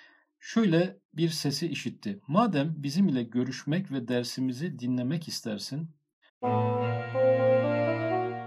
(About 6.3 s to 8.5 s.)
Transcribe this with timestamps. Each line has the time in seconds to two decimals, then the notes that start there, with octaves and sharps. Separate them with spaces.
6.43 A2 A3 B3
6.79 A#2 A#3
7.15 C4
7.39 C4
7.63 D4
7.87 E4
8.11 F#4